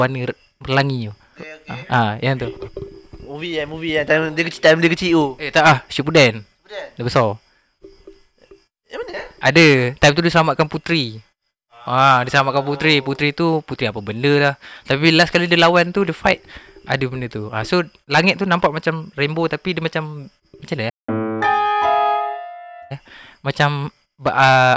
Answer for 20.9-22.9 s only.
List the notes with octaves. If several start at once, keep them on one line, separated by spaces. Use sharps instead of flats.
A2
G#4 G5 A6
E5 F5 B5